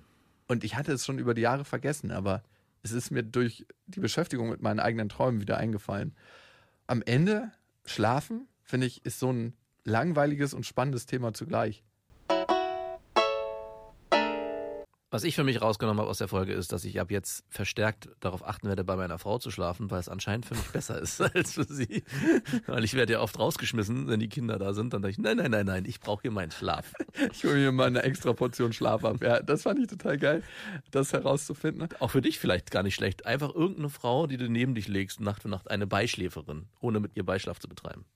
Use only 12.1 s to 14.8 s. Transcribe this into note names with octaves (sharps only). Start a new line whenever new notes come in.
F#3 E4
E4 F#4
A4 C#5 E5
A3 D4 G#4 A#4 E5